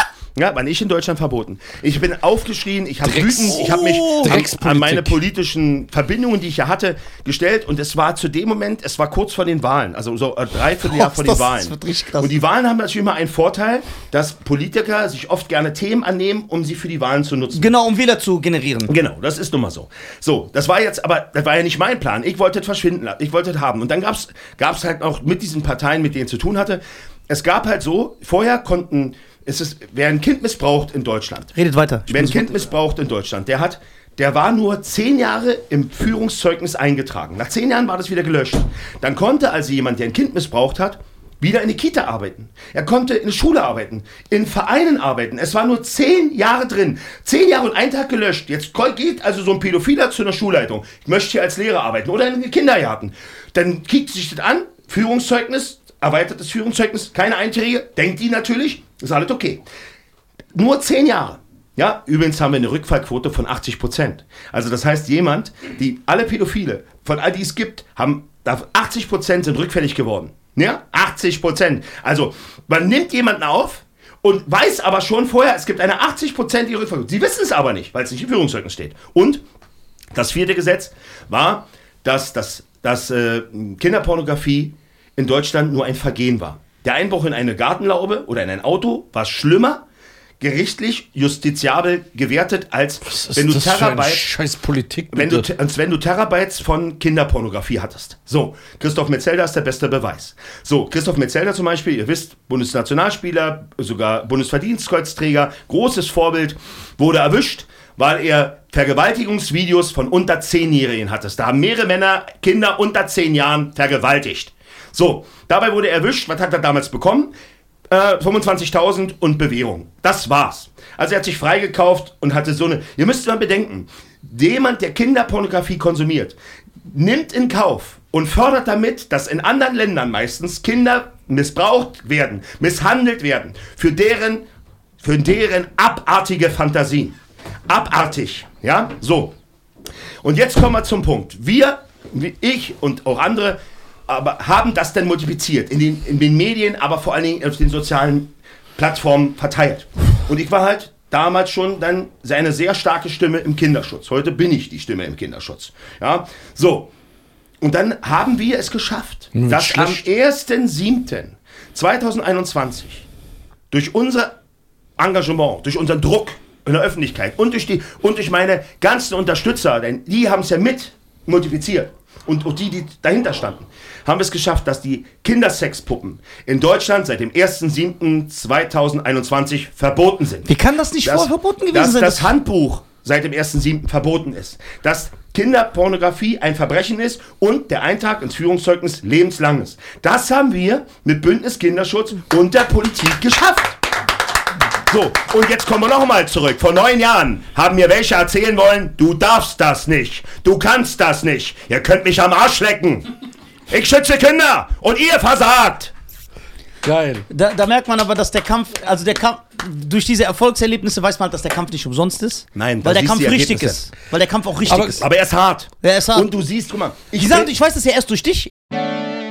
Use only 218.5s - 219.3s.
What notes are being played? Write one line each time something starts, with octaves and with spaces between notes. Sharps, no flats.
D#3 G#3 A3 B3 D4 C#5 F#5